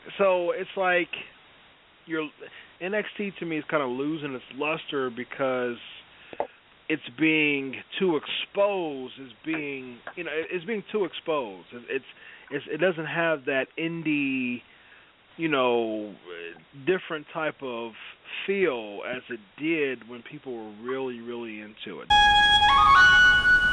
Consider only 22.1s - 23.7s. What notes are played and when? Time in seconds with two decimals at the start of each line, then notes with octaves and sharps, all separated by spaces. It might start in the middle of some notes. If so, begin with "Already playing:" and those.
Already playing: G#5
22.60 G#5
22.69 C#6
22.77 D#6
22.86 C#6
22.95 F#6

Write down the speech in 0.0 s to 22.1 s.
so it's like you're NXT to me is kind of losing its luster because it's being too exposed as being you know it's being too exposed. It's it's it doesn't have that indie you know different type of feel as it did when people were really really into it.